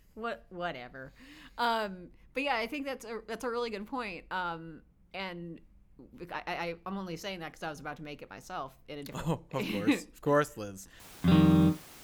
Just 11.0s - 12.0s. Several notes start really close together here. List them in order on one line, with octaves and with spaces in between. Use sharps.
F2 G3 D#3